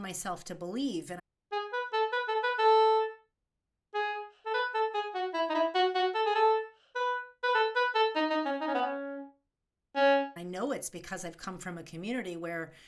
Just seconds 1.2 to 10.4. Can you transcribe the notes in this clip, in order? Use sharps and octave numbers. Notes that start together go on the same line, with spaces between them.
G#4
B4
A4
B4
A4
B4
A4
G#4
A4
B4
A4
G#4
F#4
E4
D#4
E4
F#4
F#4
A4
G#4
A4
B4
B4
A4
B4
A4
D#4
D#4
C#4
D#4
C#4
B3
C#4
C#4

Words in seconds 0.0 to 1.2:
myself to believe and